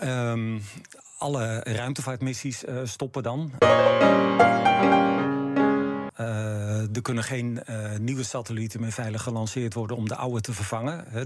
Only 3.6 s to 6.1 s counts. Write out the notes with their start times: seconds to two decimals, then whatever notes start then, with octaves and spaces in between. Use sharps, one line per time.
3.62 A#2 D#5
3.70 C#5
3.79 C5
3.86 C#5
4.01 G3 C#4 D#5
4.39 A#2 F5
4.65 G5
4.79 G3 C#4
4.92 G5
5.18 C#3
5.56 G#3 C#4